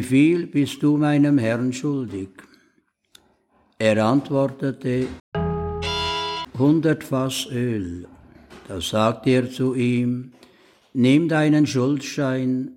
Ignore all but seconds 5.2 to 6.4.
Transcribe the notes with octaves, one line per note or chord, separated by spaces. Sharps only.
F1 E2 E3 G3 G#4
E4 F5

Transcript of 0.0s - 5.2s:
viel bist du meinem Herrn schuldig? Er antwortete,